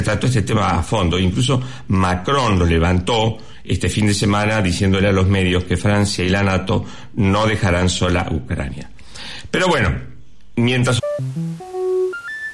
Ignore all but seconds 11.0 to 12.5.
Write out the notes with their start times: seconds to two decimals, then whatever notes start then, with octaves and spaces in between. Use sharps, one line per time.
11.03 D5
11.19 C3
11.36 E3
11.60 F#4
11.73 F#4
12.13 F6
12.28 A6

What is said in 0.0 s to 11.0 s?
trató este tema a fondo. Incluso Macron lo levantó este fin de semana diciéndole a los medios que Francia y la NATO no dejarán sola a Ucrania. Pero bueno, mientras